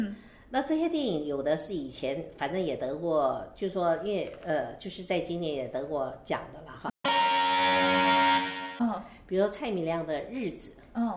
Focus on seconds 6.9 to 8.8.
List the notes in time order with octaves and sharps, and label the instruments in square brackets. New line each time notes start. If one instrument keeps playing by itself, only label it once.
[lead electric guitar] C#4 A#4